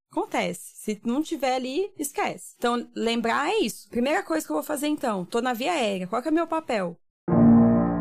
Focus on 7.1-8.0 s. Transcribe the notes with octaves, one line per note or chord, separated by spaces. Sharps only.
A#1 A#2 F3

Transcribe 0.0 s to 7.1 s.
Acontece. Se não tiver ali, esquece. Então, lembrar é isso. Primeira coisa que eu vou fazer então, tô na via aérea. Qual que é o meu papel?